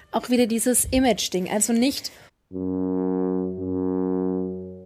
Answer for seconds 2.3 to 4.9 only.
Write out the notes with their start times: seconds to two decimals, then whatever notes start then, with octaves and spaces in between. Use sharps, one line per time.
2.53 F#2
3.59 F#2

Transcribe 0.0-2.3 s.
Auch wieder dieses Image-Ding. Also nicht